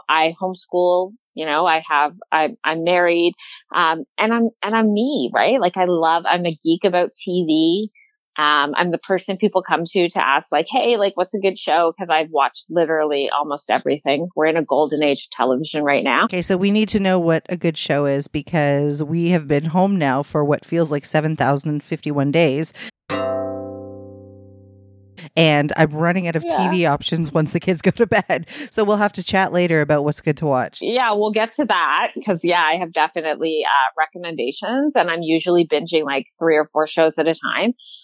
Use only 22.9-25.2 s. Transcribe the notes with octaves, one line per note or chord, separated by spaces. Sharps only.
G2 C4 E5 A#5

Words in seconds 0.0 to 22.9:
I homeschool, you know, I have, I'm, I'm married, um, and I'm, and I'm me, right? Like I love, I'm a geek about TV. Um, I'm the person people come to to ask like, Hey, like, what's a good show? Cause I've watched literally almost everything. We're in a golden age of television right now. Okay. So we need to know what a good show is because we have been home now for what feels like 7,051 days